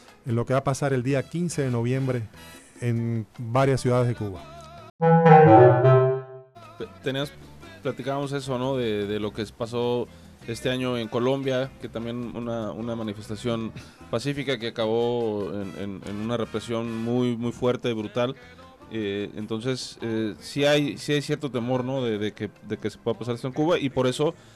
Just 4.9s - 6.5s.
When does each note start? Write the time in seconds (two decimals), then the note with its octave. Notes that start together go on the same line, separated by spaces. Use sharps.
5.02 E3
5.25 E3
5.30 D#3
5.46 A2
5.57 B2
5.83 C3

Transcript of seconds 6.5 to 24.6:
Tenías, platicábamos eso, ¿no? De, de lo que pasó este año en Colombia, que también una, una manifestación pacífica que acabó en, en- en una represión muy, muy fuerte, brutal. Eh, entonces, eh, sí, hay, sí hay cierto temor, ¿no? De, de que, de que se pueda pasar esto en Cuba y por eso